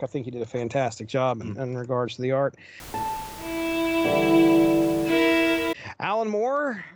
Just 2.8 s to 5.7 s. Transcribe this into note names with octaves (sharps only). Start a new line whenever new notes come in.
A5
E4
D3 E3 G3
E4 A#4